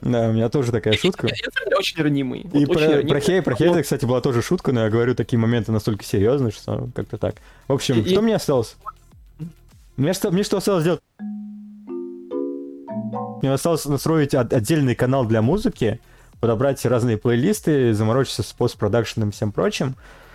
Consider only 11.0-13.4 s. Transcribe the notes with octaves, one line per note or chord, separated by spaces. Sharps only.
G#3
C4 F4
C#4 F4 G#4 B4
A#2 G#3 A3 E5 A#5
B4 C#5 F#5 G5 A#5 C6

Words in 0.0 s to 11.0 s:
Да, у меня тоже такая шутка. Я, очень ранимый. И про, хей, про хей, кстати, была тоже шутка, но я говорю такие моменты настолько серьезные, что как-то так. В общем, что мне осталось? Мне что, мне что осталось сделать?